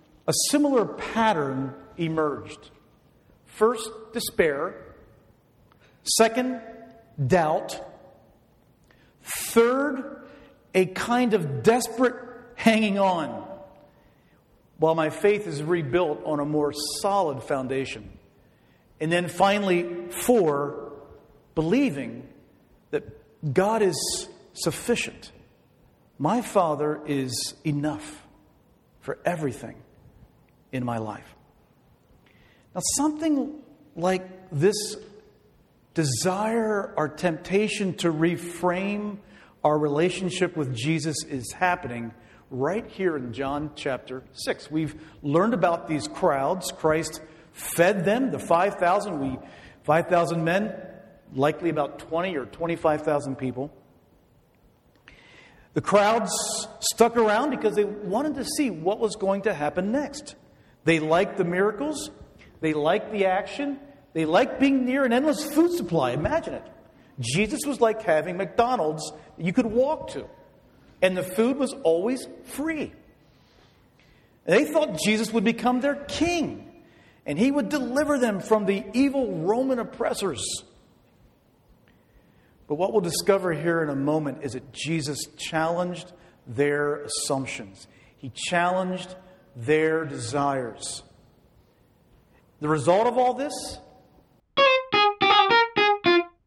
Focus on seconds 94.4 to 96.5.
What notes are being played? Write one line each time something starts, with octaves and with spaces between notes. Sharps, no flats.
C#5
C5
G#4
G4
G#4
G4
A#4
G#4
F4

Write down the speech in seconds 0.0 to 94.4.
a similar pattern emerged. First, despair. Second, doubt. Third, a kind of desperate hanging on while my faith is rebuilt on a more solid foundation. And then finally, four, believing that God is sufficient. My Father is enough for everything in my life. Now, something like this desire or temptation to reframe our relationship with Jesus is happening right here in John chapter 6. We've learned about these crowds. Christ fed them, the 5,000. We 5,000 men, likely about 20 or 25,000 people. The crowds stuck around because they wanted to see what was going to happen next. They liked the miracles, they liked the action. They liked being near an endless food supply. Imagine it. Jesus was like having McDonald's you could walk to, and the food was always free. They thought Jesus would become their king, and he would deliver them from the evil Roman oppressors. But what we'll discover here in a moment is that Jesus challenged their assumptions, he challenged their desires. The result of all this?